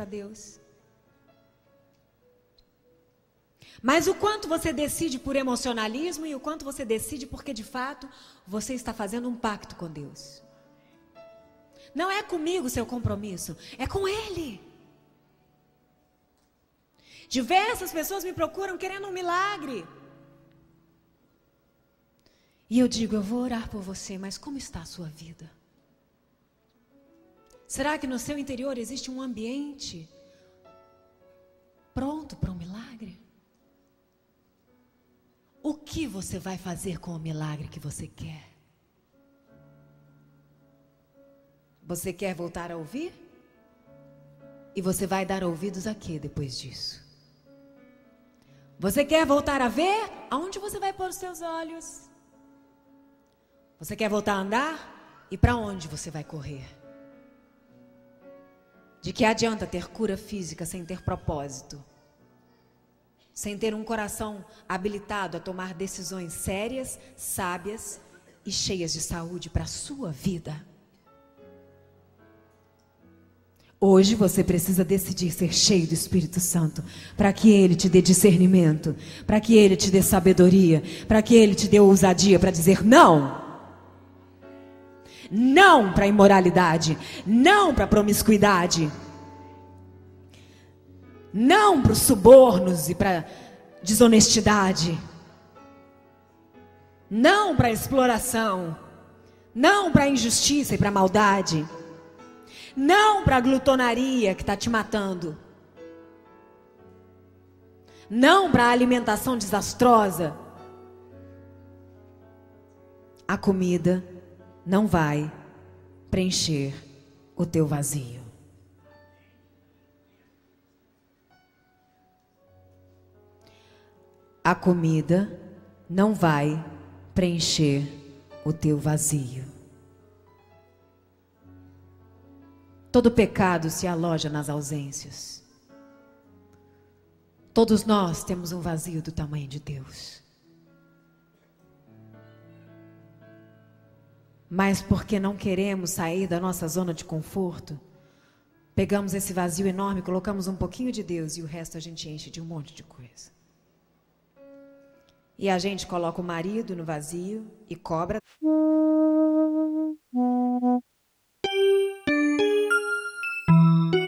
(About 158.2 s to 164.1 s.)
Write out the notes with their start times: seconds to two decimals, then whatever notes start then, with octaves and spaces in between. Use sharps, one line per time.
158.42 D#4
160.13 B3
160.61 B3
161.44 G4
162.07 D4
162.39 G#4
162.71 F6
163.23 E7
163.48 E3
163.93 F#4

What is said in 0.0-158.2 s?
Deus. Mas o quanto você decide por emocionalismo e o quanto você decide porque de fato você está fazendo um pacto com Deus. Não é comigo seu compromisso, é com Ele. Diversas pessoas me procuram querendo um milagre. E eu digo, eu vou orar por você, mas como está a sua vida? Será que no seu interior existe um ambiente pronto para um milagre? O que você vai fazer com o milagre que você quer? Você quer voltar a ouvir? E você vai dar ouvidos a quê depois disso? Você quer voltar a ver? Aonde você vai pôr os seus olhos? Você quer voltar a andar? E para onde você vai correr? De que adianta ter cura física sem ter propósito? sem ter um coração habilitado a tomar decisões sérias, sábias e cheias de saúde para a sua vida. Hoje você precisa decidir ser cheio do Espírito Santo, para que ele te dê discernimento, para que ele te dê sabedoria, para que ele te dê ousadia para dizer não. Não para imoralidade, não para promiscuidade não para os subornos e para desonestidade. Não para exploração. Não para injustiça e para maldade. Não para glutonaria que está te matando. Não para alimentação desastrosa. A comida não vai preencher o teu vazio. a comida não vai preencher o teu vazio. Todo pecado se aloja nas ausências. Todos nós temos um vazio do tamanho de Deus. Mas porque não queremos sair da nossa zona de conforto, pegamos esse vazio enorme, colocamos um pouquinho de Deus e o resto a gente enche de um monte de coisa. E a gente coloca o marido no vazio e cobra